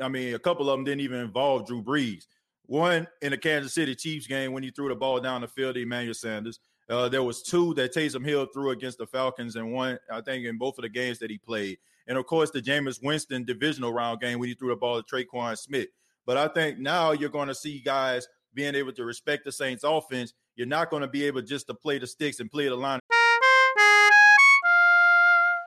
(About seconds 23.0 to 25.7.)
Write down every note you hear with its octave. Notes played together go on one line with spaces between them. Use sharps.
A#4
C5
G#4
G#5
C#6
F5